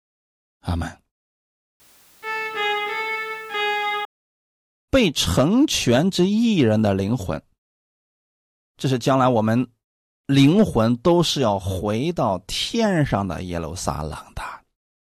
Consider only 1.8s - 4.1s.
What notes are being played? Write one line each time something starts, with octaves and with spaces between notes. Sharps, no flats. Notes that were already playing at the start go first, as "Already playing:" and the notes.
A4
G#4
A4
G#4